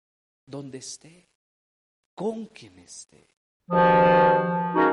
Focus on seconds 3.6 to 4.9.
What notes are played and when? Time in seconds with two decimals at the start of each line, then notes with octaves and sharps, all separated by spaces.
3.71 G2 B2 D#3 F3
4.75 G#3 A#3 C#4 D#4 F#4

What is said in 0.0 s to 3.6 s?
donde esté, con quien esté.